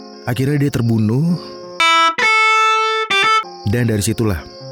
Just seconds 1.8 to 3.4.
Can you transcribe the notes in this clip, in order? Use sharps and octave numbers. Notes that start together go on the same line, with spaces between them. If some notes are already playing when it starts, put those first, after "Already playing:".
Already playing: E4
B4
A4
G4
A4